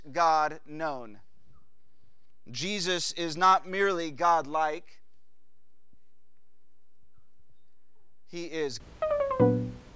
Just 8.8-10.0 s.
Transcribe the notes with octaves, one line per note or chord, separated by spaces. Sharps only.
D#5
D5
C#5
C5
A#2 F#3 B3 D4 B4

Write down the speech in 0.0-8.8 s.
God known. Jesus is not merely God like, he is